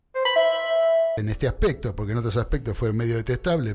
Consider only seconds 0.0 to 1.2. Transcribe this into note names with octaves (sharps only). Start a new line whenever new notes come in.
C5
B5
E5